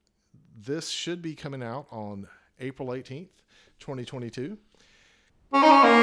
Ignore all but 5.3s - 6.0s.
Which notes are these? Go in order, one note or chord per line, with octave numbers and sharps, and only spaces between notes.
C#4
D#4
C#4
A#3